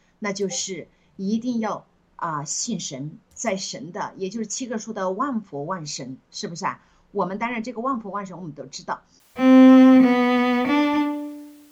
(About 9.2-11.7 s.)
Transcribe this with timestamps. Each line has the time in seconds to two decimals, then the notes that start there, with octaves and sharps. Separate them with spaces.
9.38 C4
10.03 B3
10.68 D4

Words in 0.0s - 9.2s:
那就是一定要啊信神，在神的，也就是七个说的万佛万神，是不是啊？我们当然，这个万佛万神，我们都知道，